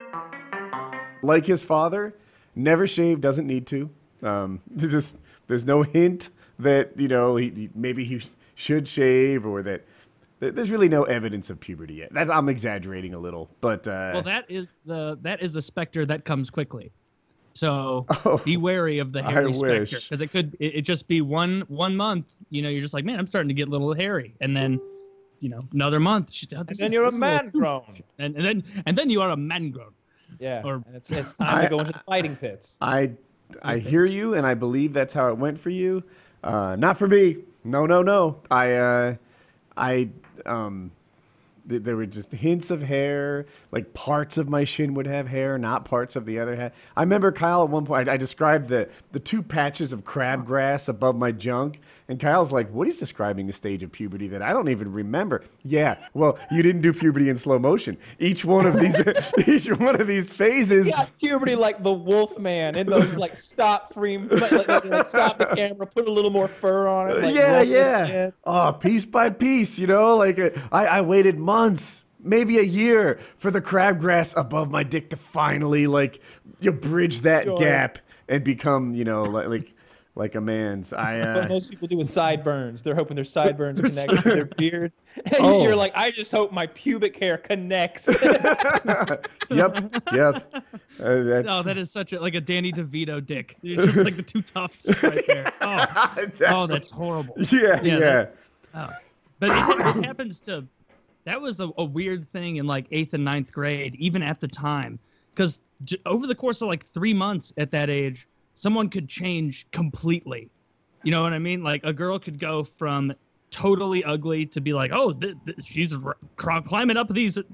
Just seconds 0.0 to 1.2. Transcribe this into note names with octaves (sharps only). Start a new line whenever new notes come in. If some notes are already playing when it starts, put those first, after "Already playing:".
Already playing: A#3 C5
E3
C#4
G3
C3
C4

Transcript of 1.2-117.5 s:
Like his father, never shaved, doesn't need to. Um, there's just there's no hint that you know he, he- maybe he should shave or that there's really no evidence of puberty yet. That's I'm exaggerating a little, but uh, Well, that is the that is a specter that comes quickly. So Oh, be wary of the I hairy specter because it could it, it just be one one month. You know, you're just like, man, I'm starting to get a little hairy, and then you know another month, oh, And then is- you're a this is little man grown. and, and then and then you are a man grown. Yeah. Or- and it's, it's time I- to go into the fighting pits. I I hear you, and I believe that's how it went for you. Uh, not for me. No, no, no. I uh, I um, th- there were just hints of hair. Like parts of my shin would have hair, not parts of the other head. I remember Kyle at one point. I, I described the the two patches of crabgrass above my junk, and Kyle's like, "What he's describing a stage of puberty that I don't even remember." Yeah, well, you didn't do puberty in slow motion. Each one of these, each one of these phases. Yeah, puberty like the wolf man in those like stop frame, like, like, like, stop the camera, put a little more fur on it. Like, yeah, yeah. Oh, piece by piece, you know, like uh, I, I waited months, maybe a year, for the crabgrass above my dick to finally like you bridge that Sure. gap and become, you know, like like, like a man's. I What uh, most people do with sideburns. They're hoping their sideburns are Their connected to their beard. And Oh. you're like, I just hope my pubic hair connects. yep, yep. Uh, that's, Oh, that is such a like a Danny DeVito dick. It's just like the two tufts right there. Oh, oh that's horrible. yeah, Yeah, yeah. that- But it, it happens to. That was a, a weird thing in like eighth and ninth grade, even at the time, because j- over the course of like three months at that age, someone could change completely. You know what I mean? Like a girl could go from totally ugly to be like, oh, th- th- she's r- climbing up these